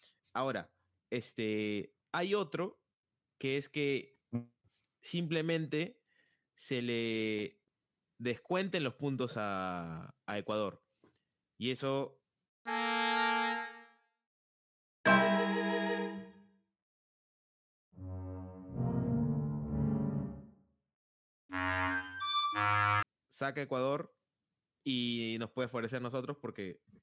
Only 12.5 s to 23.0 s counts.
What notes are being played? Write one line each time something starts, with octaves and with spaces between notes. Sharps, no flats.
A#3 A4 G#5
G3 E4 G#4 A#4 E5 G5 C6 G6
F#2
F1 B1 F2 G#2 C3 A#3
D2
D2 G#2 C#3 G3
F#2
G6
D6
G#2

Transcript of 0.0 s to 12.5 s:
Ahora, este, hay otro que es que simplemente se le descuenten los puntos a, a Ecuador. Y eso